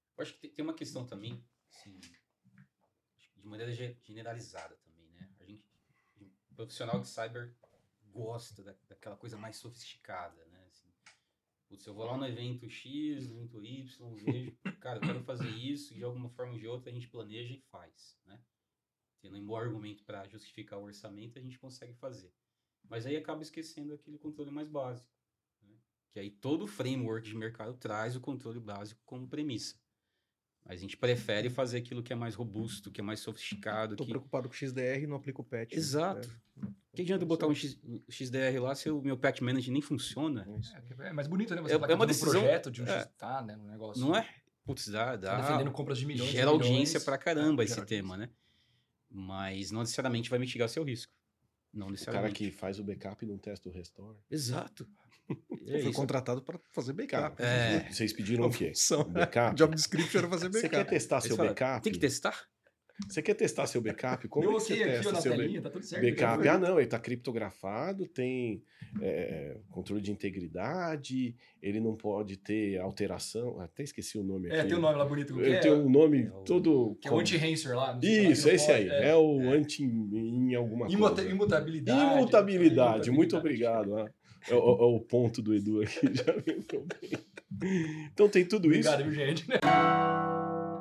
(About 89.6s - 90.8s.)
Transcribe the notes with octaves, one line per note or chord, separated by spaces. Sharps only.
G2 E3 F#5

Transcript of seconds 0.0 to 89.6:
Eu acho que tem- uma questão também, assim, de maneira ge- generalizada também, né? A gente, o profissional de cyber gosta da, daquela coisa mais sofisticada, né? Assim, putz, eu vou lá no evento X, no evento Y, vejo, cara, eu quero fazer isso, e de alguma forma ou de outra a gente planeja e faz, né? Tendo um bom argumento para justificar o orçamento, a gente consegue fazer. Mas aí acaba esquecendo aquele controle mais básico. né? Que aí todo framework de mercado traz o controle básico como premissa. Mas a gente prefere fazer aquilo que é mais robusto, que é mais sofisticado. Tô que... preocupado com o XDR e não aplico o patch. né? Exato. O que adianta eu botar um, X- XDR lá se o meu patch manager nem funciona? É. É, é mais bonito, né? Você É- falar é uma de um decisão- projeto, de um é. X, tá, né? Um negócio. Não é? putz, dá, Tá dá defendendo compras de milhões. gera e milhões. audiência pra caramba É, esse tema, né? Mas não necessariamente vai mitigar seu risco. Não O cara que faz o backup não testa o restore. Exato. Foi isso. contratado para fazer backup. É. Vocês pediram o quê? Função. Backup? Job description era fazer Você quer backup. testar Eles seu falam, backup? Tem que testar? Você quer testar seu backup? Como Deu é que você aqui testa na seu telinha, tá tudo certo. backup? Ah, não, ele está criptografado, tem é, controle de integridade, ele não pode ter alteração. Até esqueci o nome aqui. É, tem um nome lá bonito. Ele é, tem um nome É o- todo. que é o anti-rancer lá. lá, Isso, não esse pode- aí. é. É, o anti em alguma Imuta- coisa. Imutabilidade. Imutabilidade, muito obrigado. ah. É, o, é o ponto do Edu aqui, já bem. Então tem tudo isso. Obrigado, gente?